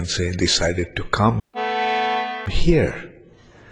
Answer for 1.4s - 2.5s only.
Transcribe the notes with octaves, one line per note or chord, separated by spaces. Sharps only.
A3 B3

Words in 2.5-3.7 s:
here,